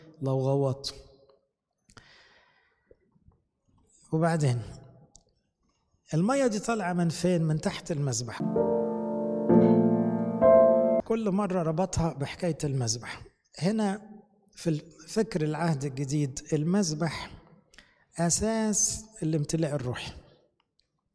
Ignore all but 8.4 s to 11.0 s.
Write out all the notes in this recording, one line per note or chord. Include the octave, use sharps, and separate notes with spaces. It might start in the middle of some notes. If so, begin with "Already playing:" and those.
Already playing: D3 F3 A3
A#4 D5
A#2 F3 A3
C5 E5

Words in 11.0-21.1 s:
كل مرة ربطها بحكاية المذبح. هنا في فكر العهد الجديد المذبح أساس الامتلاء الروحي.